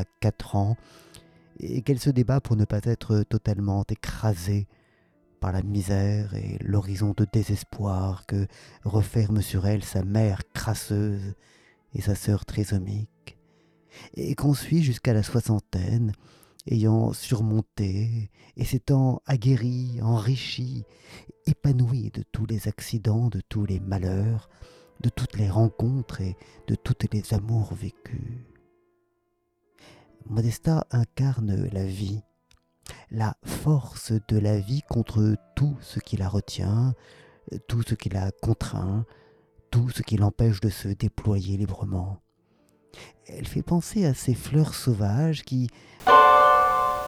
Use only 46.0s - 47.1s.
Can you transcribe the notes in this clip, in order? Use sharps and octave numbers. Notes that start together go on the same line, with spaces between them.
A4 C5 D5 F#5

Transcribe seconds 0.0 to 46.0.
a quatre ans et qu'elle se débat pour ne pas être totalement écrasée par la misère et l'horizon de désespoir que referment sur elle sa mère crasseuse et sa sœur trisomique, et qu'on suit jusqu'à la soixantaine, ayant surmonté et s'étant aguerri, enrichi, épanoui de tous les accidents, de tous les malheurs, de toutes les rencontres et de toutes les amours vécus. Modesta incarne la vie, la force de la vie contre tout ce qui la retient, tout ce qui la contraint, tout ce qui l'empêche de se déployer librement. Elle fait penser à ces fleurs sauvages qui,